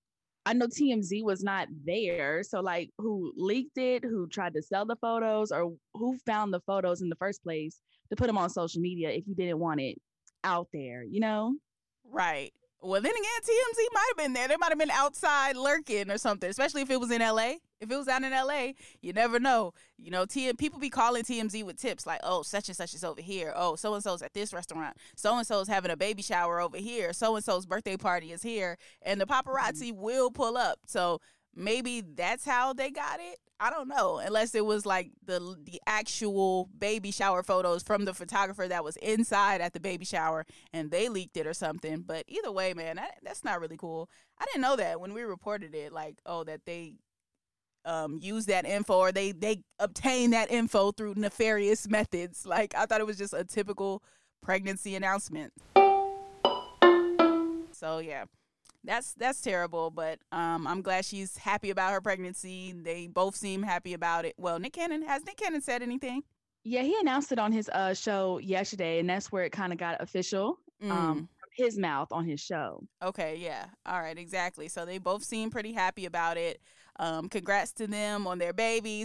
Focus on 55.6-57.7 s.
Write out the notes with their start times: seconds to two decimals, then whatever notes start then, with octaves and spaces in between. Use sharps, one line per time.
55.76 G4
56.45 B5
56.82 F4
57.19 E4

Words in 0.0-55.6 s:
I know TMZ was not there. So like who leaked it, who tried to sell the photos, or who found the photos in the first place to put them on social media if you didn't want it out there, you know? Right. Well, then again, TMZ might have been there. They might have been outside lurking or something, especially if it was in LA. If it was out in LA, you never know. You know, TM people be calling TMZ with tips like, "Oh, such and such is over here. Oh, so and so's at this restaurant. So and so's having a baby shower over here. So and so's birthday party is here." And the paparazzi mm-hmm. will pull up. So maybe that's how they got it. I don't know, unless it was like the the actual baby shower photos from the photographer that was inside at the baby shower and they leaked it or something. But either way, man, that, that's not really cool. I didn't know that when we reported it, like, oh, that they um use that info or they they obtain that info through nefarious methods. Like I thought it was just a typical pregnancy announcement.